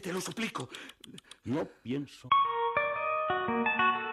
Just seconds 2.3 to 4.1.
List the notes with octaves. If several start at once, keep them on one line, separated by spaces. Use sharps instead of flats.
C#6
A#4
D5
D#5
F#4
A#3
A5
F#4
A4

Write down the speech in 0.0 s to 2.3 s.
te lo suplico. No pienso